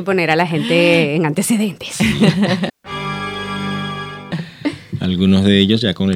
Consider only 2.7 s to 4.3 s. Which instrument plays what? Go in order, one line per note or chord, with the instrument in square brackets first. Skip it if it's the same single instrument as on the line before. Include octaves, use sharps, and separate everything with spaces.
[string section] G1 G3 G#4 D6 G#6